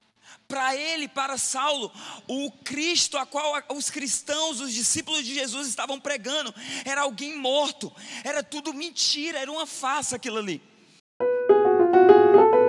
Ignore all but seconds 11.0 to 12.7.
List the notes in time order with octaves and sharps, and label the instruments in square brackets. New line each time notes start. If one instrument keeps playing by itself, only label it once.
[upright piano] B4
G#4
F#4
F4
F#4
G#4
G#4
A4
B4